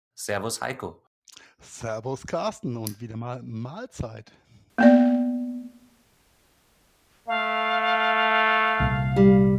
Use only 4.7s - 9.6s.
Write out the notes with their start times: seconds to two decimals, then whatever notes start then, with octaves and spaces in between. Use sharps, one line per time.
4.78 A#3 B3 D5
7.28 A3 F5
8.80 C2 A#2
9.16 G3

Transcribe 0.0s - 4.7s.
Servus Heiko. Servus Carsten und wieder mal Mahlzeit.